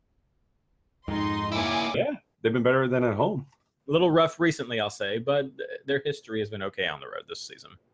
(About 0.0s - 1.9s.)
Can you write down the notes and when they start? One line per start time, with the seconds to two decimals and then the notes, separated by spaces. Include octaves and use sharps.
1.08 F2 G#2 D#4 C6
1.52 A#3 E4 G#5 D6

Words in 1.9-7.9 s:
Yeah, they've been better than at home. A little rough recently, I'll say, but their history has been okay on the road this season.